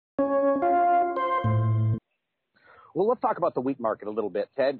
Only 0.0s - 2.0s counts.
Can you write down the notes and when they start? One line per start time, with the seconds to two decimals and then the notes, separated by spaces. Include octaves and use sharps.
0.19 C#4
0.62 F4
1.16 C5
1.44 A2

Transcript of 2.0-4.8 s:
Well, let's talk about the wheat market a little bit, Ted.